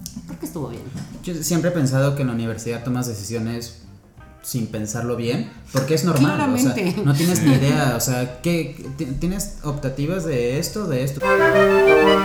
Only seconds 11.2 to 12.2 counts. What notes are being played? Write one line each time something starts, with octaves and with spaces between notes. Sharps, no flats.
G3 C5
C3 E4
G3 D#5
C3 A5
D#3 G5
A5
G3 B5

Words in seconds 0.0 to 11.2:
creo que estuvo bien. Yo siempre he pensado que en la universidad tomas decisiones sin pensarlo bien, porque es normal, o sea, no tienes ni idea, o sea, ¿qué, ti- ¿tienes optativas de esto, de esto?